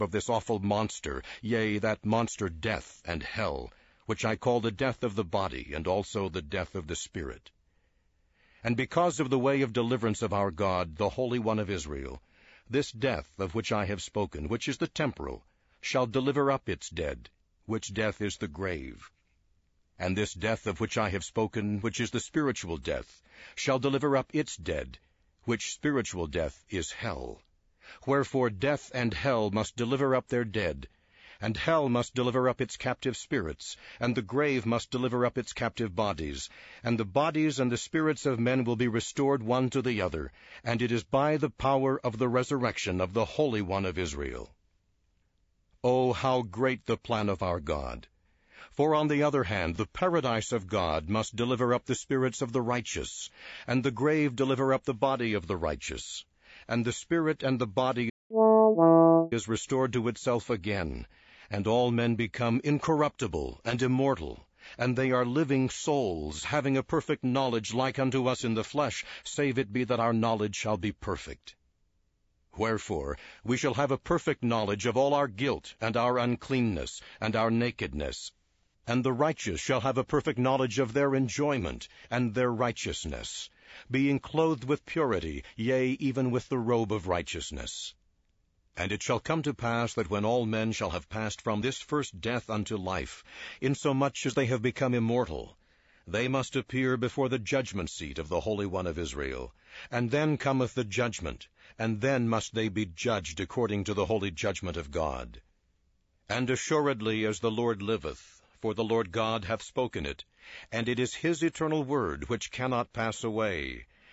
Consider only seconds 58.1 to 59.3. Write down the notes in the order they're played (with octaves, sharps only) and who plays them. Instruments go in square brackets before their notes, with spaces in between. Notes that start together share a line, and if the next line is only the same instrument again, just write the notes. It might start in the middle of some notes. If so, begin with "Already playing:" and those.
[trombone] A3
E3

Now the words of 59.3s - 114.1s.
is restored to itself again, and all men become incorruptible and immortal, and they are living souls, having a perfect knowledge like unto us in the flesh, save it be that our knowledge shall be perfect. Wherefore we shall have a perfect knowledge of all our guilt, and our uncleanness, and our nakedness. And the righteous shall have a perfect knowledge of their enjoyment, and their righteousness, being clothed with purity, yea, even with the robe of righteousness. And it shall come to pass that when all men shall have passed from this first death unto life, insomuch as they have become immortal, they must appear before the judgment seat of the Holy One of Israel. And then cometh the judgment, and then must they be judged according to the holy judgment of God. And assuredly as the Lord liveth, for the Lord God hath spoken it, and it is his eternal word which cannot pass away,